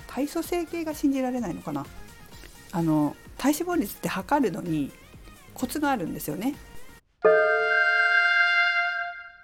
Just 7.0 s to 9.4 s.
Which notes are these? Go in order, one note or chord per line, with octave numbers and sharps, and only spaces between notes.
A4 D#5 F5 G6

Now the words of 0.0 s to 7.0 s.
体組成系が信じられないのかな？あの体脂肪率って測るのにコツがあるんですよね。